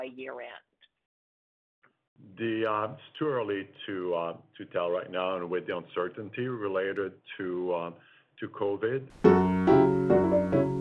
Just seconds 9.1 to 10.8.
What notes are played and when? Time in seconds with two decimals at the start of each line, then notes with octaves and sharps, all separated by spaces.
9.24 F#2 F#4 A4
9.67 C#3 F#3 E4 G4
10.10 F#2 D4 F#4
10.24 E4
10.32 D4
10.52 C#3 C#4 E4
10.56 F#3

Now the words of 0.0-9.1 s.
year-end? It's too early to tell right now, and with the uncertainty related to COVID,